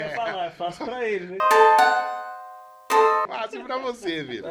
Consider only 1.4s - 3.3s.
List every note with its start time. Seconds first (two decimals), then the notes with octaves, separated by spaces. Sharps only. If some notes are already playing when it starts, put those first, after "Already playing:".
Already playing: C5 D#5
1.51 A4 A5
1.78 F#5
2.90 A4 C5 D#5